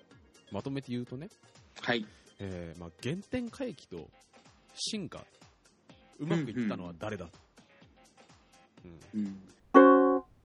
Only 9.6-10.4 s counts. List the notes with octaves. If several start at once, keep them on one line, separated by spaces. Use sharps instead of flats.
C#4 F#4 C5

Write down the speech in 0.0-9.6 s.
まとめて言うとね、はい。えー、まあ、原点回帰と進化、うまくいったのは誰だ、うんうん。